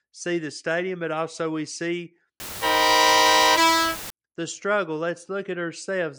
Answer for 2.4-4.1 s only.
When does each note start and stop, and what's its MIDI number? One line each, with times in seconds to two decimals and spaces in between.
2.63 3.54 63
2.63 3.54 70
2.63 3.54 72
2.63 3.54 79
2.63 3.54 83
3.56 3.89 64